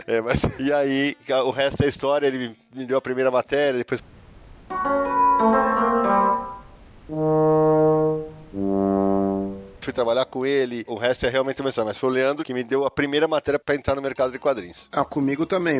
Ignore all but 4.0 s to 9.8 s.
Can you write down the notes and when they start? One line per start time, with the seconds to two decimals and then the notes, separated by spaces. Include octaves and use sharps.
4.70 F#4
4.85 C#4
5.05 B4
5.39 A3
5.53 C4
5.76 A#3
6.04 G3
7.10 D#3
8.55 G2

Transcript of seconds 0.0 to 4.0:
É, mas, e aí, o resto é história, ele me deu a primeira matéria, depois